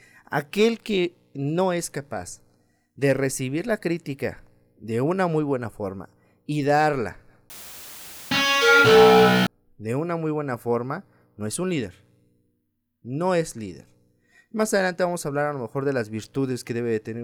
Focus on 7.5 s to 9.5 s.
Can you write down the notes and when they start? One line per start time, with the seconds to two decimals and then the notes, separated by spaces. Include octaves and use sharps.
8.32 C#4
8.61 A#4
8.85 B1 A4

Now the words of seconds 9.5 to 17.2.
de una muy buena forma, no es un líder. No es líder. Más adelante vamos a hablar a lo mejor de las virtudes que debe de tener